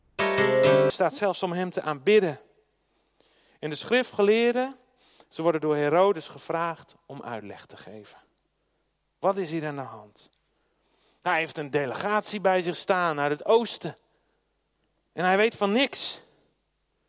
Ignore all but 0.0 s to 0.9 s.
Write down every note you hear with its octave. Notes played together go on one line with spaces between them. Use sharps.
G3 A3 F4 A#4 C#5 D#5
C3 G#3 A4
D3 G3 A3 C#4 G4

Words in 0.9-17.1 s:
staat zelfs om hem te aanbidden. En de schriftgeleerden, ze worden door Herodes gevraagd om uitleg te geven. Wat is hier aan de hand? Hij heeft een delegatie bij zich staan uit het oosten. En hij weet van niks.